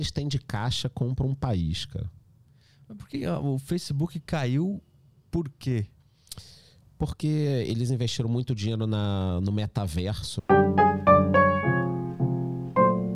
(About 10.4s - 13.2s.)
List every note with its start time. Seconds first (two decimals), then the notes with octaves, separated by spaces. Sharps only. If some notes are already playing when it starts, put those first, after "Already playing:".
10.49 F#2 D3 G3 G4 G5
10.78 G#4 G#5
11.07 F#2 D3 G3 D5 D6
11.34 C#5 C#6
11.63 C3 F3 G#3
12.20 C3 F3 G#3
12.76 A#2 F#3 A3 C5 C6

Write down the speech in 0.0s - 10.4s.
eles têm de caixa compra um país, cara. Mas por que o Facebook caiu? Por quê? Porque eles investiram muito dinheiro na, no metaverso,